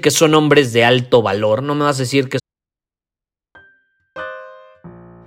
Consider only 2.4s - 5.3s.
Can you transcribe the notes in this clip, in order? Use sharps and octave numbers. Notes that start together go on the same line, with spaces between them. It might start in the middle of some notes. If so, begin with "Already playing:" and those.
G6
C5 D#5 D6 D#6 F#6 A6
A#1